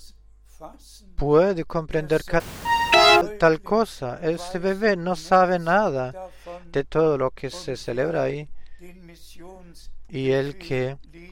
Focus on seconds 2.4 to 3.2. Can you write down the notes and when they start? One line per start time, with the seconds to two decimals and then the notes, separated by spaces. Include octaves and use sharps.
2.65 A#5
2.93 F4 G#4 E5 F5